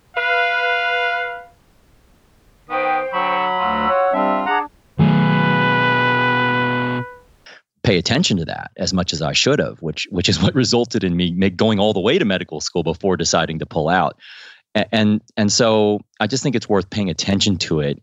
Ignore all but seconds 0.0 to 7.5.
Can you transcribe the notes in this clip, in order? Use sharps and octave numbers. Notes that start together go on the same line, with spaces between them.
B4 F5
D#3 B3 C5 G5 D#6
D3 F#3 B5 C#6 E6
D2 F4 F#4 E6
C#5 F#5
G3 C4 D4 F4 E5
D4 G#4 F#5 A5 A#5 D6
B2 D#3 F#3 A3 G#4 B4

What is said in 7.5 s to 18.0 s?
pay attention to that as much as I should have, which which is what resulted in me going all the way to medical school before deciding to pull out. And and so I just think it's worth paying attention to it.